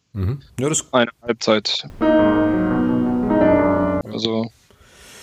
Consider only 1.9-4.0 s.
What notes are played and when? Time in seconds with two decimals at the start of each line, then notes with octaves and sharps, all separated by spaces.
2.01 A#3 D#4
2.19 G#2
2.36 A#3
2.53 F#3
2.71 B2
2.89 B2
3.06 B2
3.23 G#3
3.30 D#4
3.41 F#2 D4
3.58 F#2
3.76 F#2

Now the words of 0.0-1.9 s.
Mhm. Ja, das eine Halbzeit.